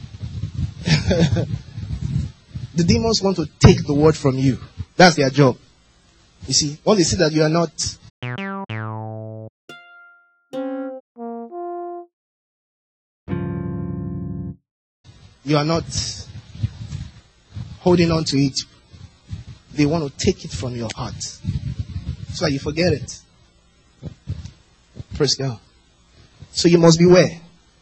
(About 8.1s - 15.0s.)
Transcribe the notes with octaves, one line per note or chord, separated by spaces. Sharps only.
B2
G3
A2
F5
C4 C#4
A#3
F4
D1 G2 C#3 F3